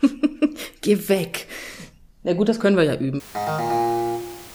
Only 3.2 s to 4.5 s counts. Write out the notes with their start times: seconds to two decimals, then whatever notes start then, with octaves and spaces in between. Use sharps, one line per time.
3.35 G#2
3.47 D#3
3.59 A#2
3.70 A#2